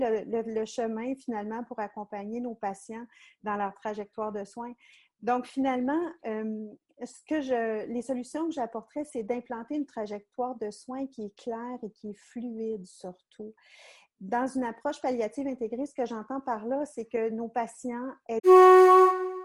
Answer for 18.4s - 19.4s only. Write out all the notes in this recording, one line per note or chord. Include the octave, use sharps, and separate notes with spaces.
F#4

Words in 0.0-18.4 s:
le, chemin finalement pour accompagner nos patients dans leur trajectoire de soins. Donc finalement, euh, ce que je, les solutions que j'apporterais, c'est d'implanter une trajectoire de soins qui est claire et qui est fluide surtout dans une approche palliative intégrée, ce que j'entends par là, c'est que nos patients aient